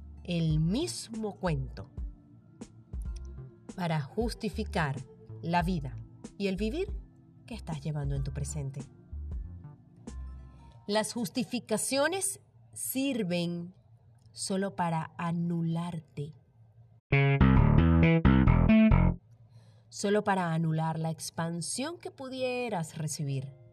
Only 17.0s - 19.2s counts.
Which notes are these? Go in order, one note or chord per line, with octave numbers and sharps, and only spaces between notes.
C#3
C2
D1
E2
E3
C2
E1
A3
F1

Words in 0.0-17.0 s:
el mismo cuento para justificar la vida y el vivir que estás llevando en tu presente? Las justificaciones sirven solo para anularte,